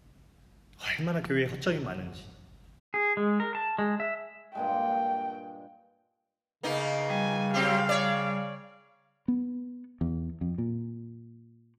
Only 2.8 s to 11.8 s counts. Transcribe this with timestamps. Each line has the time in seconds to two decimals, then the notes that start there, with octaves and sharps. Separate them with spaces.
2.94 G#4
3.17 G#3
3.40 A#4
3.55 A5
3.79 G#3
4.00 E5
4.55 G2 A#2 G#3 G5
6.63 C#3 A#3 B3 D#4
7.10 G3 G#5
7.54 F#3 C4 G4 F5
7.89 C#5 D5
9.28 B3
10.01 E2
10.41 F2
10.58 A#2